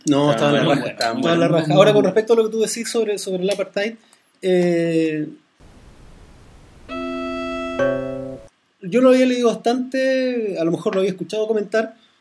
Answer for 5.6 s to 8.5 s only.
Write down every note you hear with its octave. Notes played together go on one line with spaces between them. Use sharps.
C4 F4 E5
C3 C#5 C#6